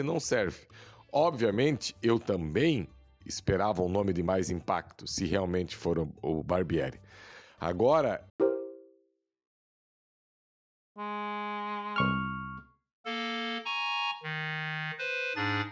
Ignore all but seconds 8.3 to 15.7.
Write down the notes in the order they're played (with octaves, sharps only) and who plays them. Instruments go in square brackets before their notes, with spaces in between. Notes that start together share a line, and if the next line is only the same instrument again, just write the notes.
[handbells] E4 G4 A#4 C5
[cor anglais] G#3
[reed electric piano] C2 C#6 F6
[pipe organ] A#3 A4
G#5 A#5 C#6
D#3
B4 C5
G#2 D4 G#4 A6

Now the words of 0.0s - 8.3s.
não serve. Obviamente, eu também esperava um nome de mais impacto, se realmente for o Barbieri. Agora